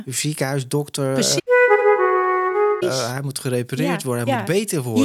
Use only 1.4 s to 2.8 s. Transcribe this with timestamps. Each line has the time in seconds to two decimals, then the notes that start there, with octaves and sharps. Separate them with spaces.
1.49 B4
1.69 G#4
1.77 B4
1.83 G#4
1.98 F#4
2.53 G#4